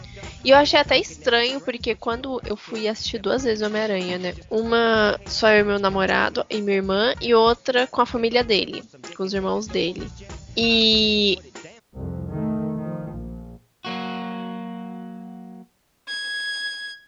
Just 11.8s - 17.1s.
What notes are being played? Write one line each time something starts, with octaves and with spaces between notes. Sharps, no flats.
C2 F2
D#3 A3
D#3 F3
A#1
F#3 A#3 F#4
G#6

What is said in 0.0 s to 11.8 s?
E eu achei até estranho, porque quando eu fui assistir duas vezes Homem-Aranha, né? Uma só eu e meu namorado e minha irmã, e outra com a família dele, com os irmãos dele. E